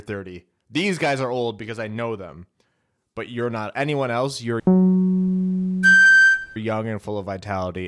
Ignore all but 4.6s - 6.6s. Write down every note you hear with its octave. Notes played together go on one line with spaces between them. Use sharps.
F#3
G6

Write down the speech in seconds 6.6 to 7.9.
young and full of vitality,